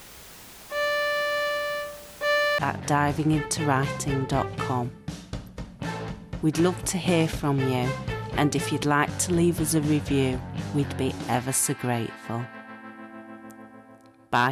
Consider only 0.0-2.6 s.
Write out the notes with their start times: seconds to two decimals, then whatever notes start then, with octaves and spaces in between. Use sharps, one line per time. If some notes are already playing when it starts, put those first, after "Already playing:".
0.73 D5
2.22 D5